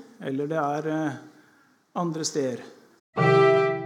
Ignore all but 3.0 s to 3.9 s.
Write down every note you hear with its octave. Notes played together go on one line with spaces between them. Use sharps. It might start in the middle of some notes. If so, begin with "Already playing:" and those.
C3 D#3 F3 E4 G4 E5